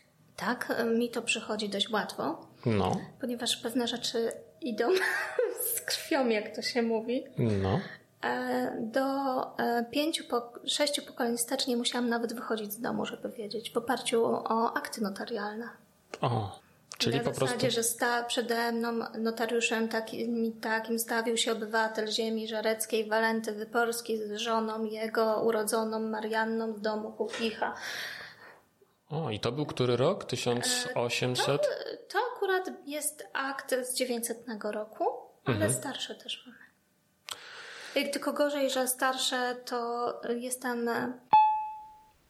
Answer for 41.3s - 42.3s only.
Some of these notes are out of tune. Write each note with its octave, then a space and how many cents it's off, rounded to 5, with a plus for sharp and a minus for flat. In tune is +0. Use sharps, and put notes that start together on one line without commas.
A5 -35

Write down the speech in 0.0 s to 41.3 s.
Tak, e, mi to przychodzi dość łatwo, No, ponieważ pewne rzeczy idą z krwią, jak to się mówi. no. E, Do pięciu, po, sześciu pokoleń wstecz nie musiałam nawet wychodzić z domu, żeby wiedzieć, w oparciu o akty notarialne. O, czyli Na po zasadzie, prostu... że sta przede mną notariuszem takim, takim stawił się obywatel ziemi żareckiej Walenty Wyporskiej z żoną jego urodzoną Marianną z domu Kukicha. O, i to był który rok? 1800? To akurat jest akt z 900 roku, ale Mhm. starsze też mamy. Tylko gorzej, że starsze to jestem